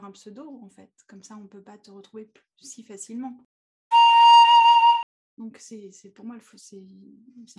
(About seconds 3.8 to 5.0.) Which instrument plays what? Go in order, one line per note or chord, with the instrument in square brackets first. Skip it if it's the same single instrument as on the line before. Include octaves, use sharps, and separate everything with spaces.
[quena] A#5